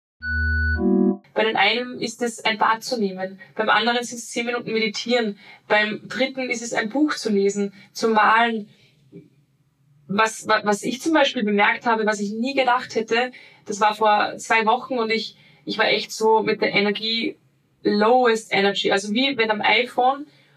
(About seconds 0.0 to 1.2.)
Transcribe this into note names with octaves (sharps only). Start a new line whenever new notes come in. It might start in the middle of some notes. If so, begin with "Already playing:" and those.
D#2 F#6
G3 A#3 B3 E4 F#4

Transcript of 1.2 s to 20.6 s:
Bei den einen ist es ein Bad zu nehmen, beim anderen sind es zehn Minuten meditieren, beim dritten ist es ein Buch zu lesen, zu malen, was, was ich zum Beispiel bemerkt habe, was ich nie gedacht hätte, das war vor zwei Wochen und ich ich war echt so mit der Energie lowest energy. Also wie wenn am iPhone